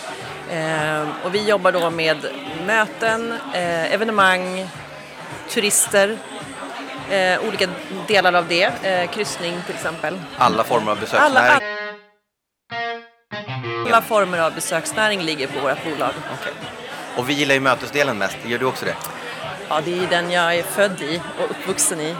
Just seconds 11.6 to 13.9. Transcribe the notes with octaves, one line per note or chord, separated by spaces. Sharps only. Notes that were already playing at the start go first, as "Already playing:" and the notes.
Already playing: G#3
A#3
G#3
C3
A#2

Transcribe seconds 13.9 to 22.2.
alla former av besöksnäring ligger på vårt bolag. Okej. Och vi gillar ju mötesdelen mest. Gör du också det? Ja, det är den jag är född i och uppvuxen i.